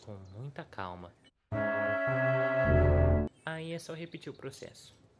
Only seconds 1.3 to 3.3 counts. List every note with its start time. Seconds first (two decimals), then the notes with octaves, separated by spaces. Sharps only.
1.52 G#2 C#4 E5
2.07 C3
2.64 E1 D2 A3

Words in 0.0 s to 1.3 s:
com muita calma.